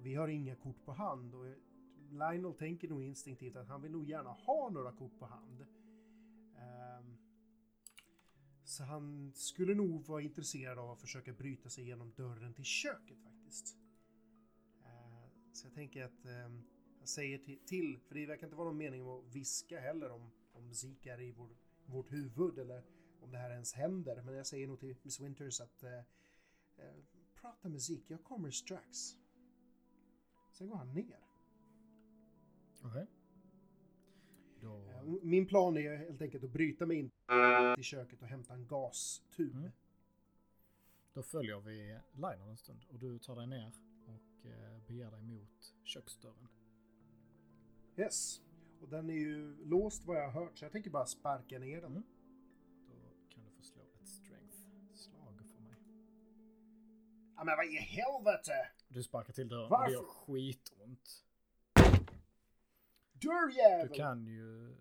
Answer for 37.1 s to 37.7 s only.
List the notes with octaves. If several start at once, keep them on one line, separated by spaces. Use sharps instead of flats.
B2
B2
B2